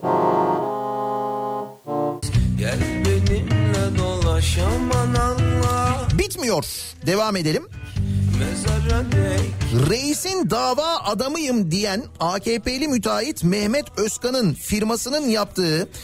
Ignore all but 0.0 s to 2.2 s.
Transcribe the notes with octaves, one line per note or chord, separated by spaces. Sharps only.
G#2 C3 D#3 F3 F#3
C3 G#3
A#2 D3